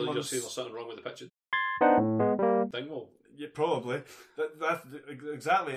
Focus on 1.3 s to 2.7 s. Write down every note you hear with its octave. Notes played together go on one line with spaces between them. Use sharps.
C6 G#6 A6
B3 D4 D#4 C5 F#5
A2
G#3 B3
G3 A#3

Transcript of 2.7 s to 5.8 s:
Dingwall. Yeah, probably. That, that, exactly.